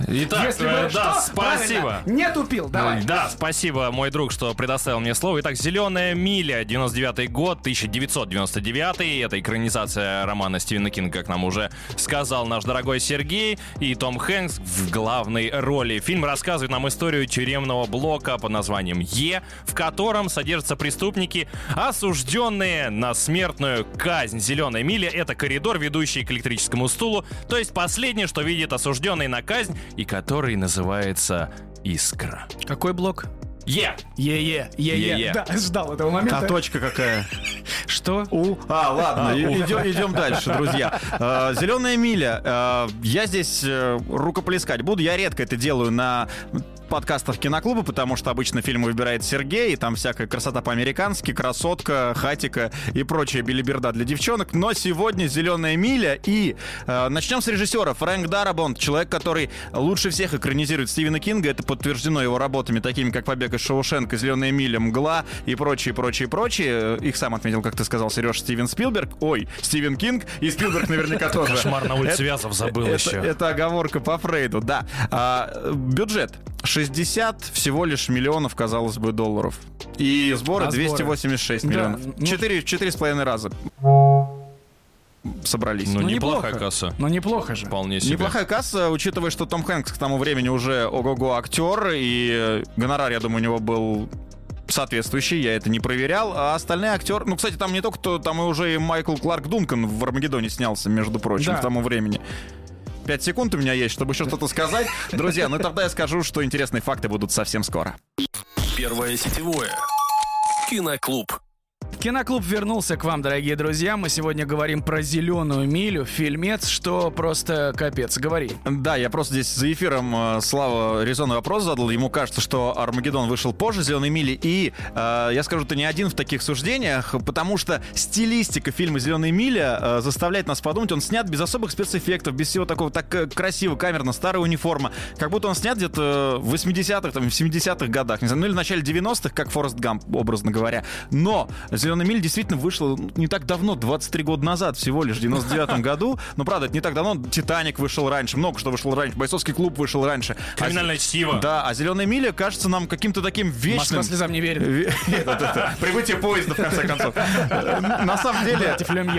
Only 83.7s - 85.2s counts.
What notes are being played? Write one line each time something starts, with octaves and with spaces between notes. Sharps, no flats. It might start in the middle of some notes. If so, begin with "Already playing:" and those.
C#3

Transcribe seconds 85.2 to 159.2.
собрались. Ну, ну неплохая неплохо. касса. Ну, неплохо же. Вполне себе. Неплохая касса, учитывая, что Том Хэнкс к тому времени уже ого-го актер, и гонорар, я думаю, у него был соответствующий, я это не проверял. А остальные актеры... Ну, кстати, там не только кто, там и уже и Майкл Кларк Дункан в Армагеддоне снялся, между прочим, да. к тому времени. 5 секунд у меня есть, чтобы еще что-то сказать. Друзья, ну тогда я скажу, что интересные факты будут совсем скоро. Первое сетевое. Киноклуб. Киноклуб вернулся к вам, дорогие друзья. Мы сегодня говорим про «Зеленую милю», фильмец, что просто капец. Говори. Да, я просто здесь за эфиром э, Слава резонный вопрос задал. Ему кажется, что «Армагеддон» вышел позже «Зеленой мили». И э, я скажу, ты не один в таких суждениях, потому что стилистика фильма «Зеленая миля» э, заставляет нас подумать, он снят без особых спецэффектов, без всего такого, так э, красиво, камерно, старая униформа. Как будто он снят где-то в 80-х, там, в 70-х годах, не знаю, ну или в начале 90-х, как Форест Гамп, образно говоря. Но «Зеленая «Зеленая миля» действительно вышла не так давно, 23 года назад, всего лишь в 99 году. Но, правда, это не так давно. «Титаник» вышел раньше, много что вышло раньше. «Бойцовский клуб» вышел раньше. Криминальное А- чтиво. Да, а «Зеленая миля» кажется нам каким-то таким вечным... Москва слезам не верит. Прибытие поезда, в конце концов. На самом деле...